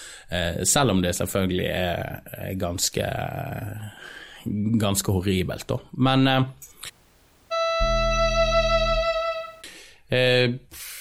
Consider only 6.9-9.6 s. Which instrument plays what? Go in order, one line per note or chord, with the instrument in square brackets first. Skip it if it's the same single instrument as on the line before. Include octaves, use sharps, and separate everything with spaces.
[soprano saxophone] E5
[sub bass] E1